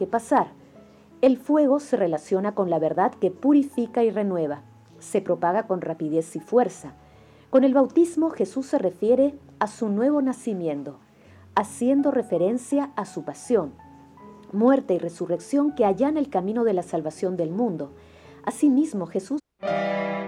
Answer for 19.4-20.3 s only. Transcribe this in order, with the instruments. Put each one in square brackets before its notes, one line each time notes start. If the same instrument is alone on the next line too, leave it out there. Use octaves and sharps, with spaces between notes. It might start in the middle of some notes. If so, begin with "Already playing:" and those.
[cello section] E3 G3 [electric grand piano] D5 D#5 F5